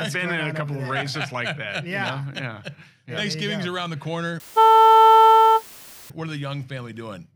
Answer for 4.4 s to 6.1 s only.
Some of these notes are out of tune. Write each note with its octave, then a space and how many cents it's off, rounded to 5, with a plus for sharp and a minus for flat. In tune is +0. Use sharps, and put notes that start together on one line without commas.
A4 +20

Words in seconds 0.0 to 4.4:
I've been in a couple of races like that. you Yeah. know? yeah. Yeah, Thanksgiving's there you go. around the corner.